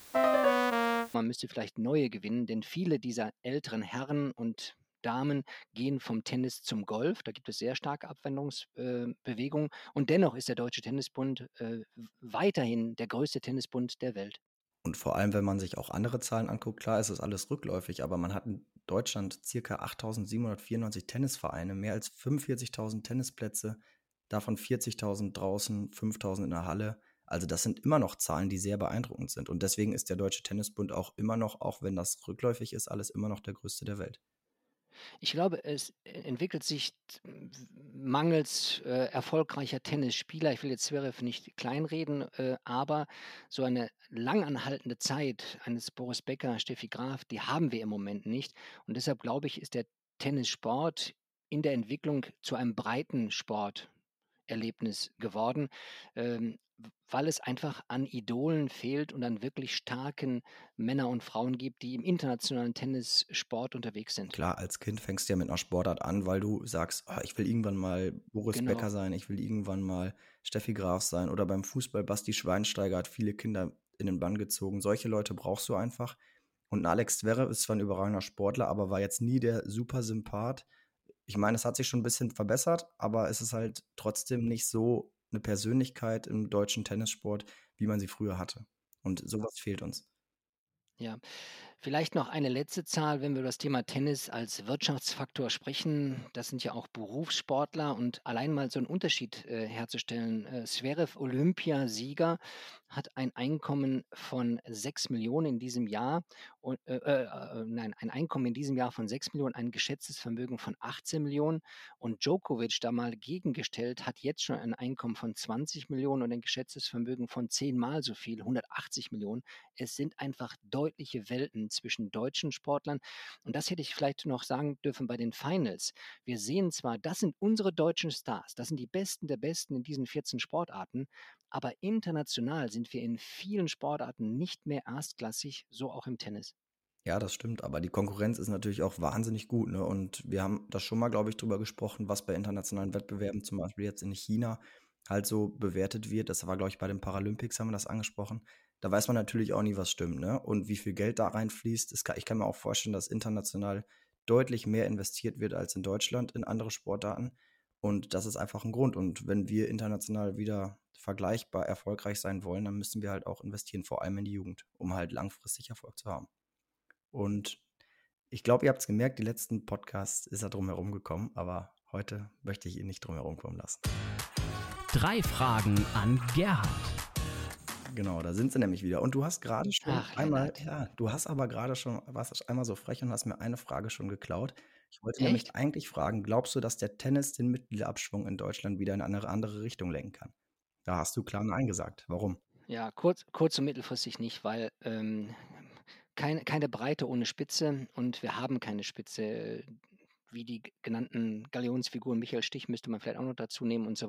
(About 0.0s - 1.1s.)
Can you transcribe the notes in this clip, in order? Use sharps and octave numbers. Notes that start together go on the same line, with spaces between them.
C4 E5
D#5
D5
B3 C#5
A#3